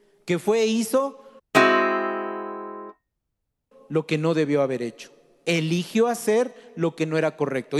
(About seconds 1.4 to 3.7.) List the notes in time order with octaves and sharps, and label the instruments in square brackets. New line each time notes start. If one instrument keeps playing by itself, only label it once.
[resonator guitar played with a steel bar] G#3 C4 E4 F#4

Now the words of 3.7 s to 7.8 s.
lo que no debió haber hecho. Eligió hacer lo que no era correcto.